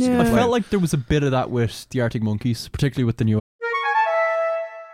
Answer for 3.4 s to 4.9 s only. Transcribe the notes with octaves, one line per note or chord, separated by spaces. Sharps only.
A#4
C#6
G#5
A5
E5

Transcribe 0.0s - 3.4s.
he's Yeah. gonna I play felt it. like there was a bit of that with the Arctic Monkeys, particularly with the new